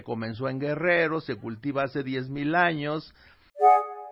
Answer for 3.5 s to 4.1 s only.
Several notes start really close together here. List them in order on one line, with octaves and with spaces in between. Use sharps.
D5 G#4 F#5